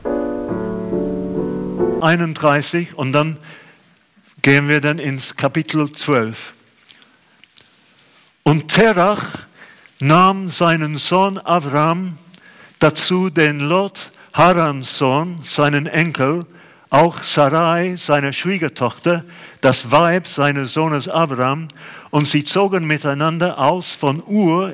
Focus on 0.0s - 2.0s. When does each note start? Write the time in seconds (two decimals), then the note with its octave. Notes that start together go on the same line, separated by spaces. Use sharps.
0.05 B3 D4 F4 G#4 C#5
0.48 A2 F#3 A3
0.92 C#3 F#3 A3 D4
1.35 D3 F#3 B3
1.78 A2 F3 B3 F#4 A4